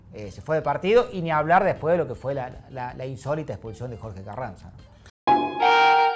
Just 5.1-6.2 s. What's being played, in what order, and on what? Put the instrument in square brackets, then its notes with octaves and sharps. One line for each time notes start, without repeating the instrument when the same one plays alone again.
[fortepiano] G#5
[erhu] A#4 [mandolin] F#5 G5 D6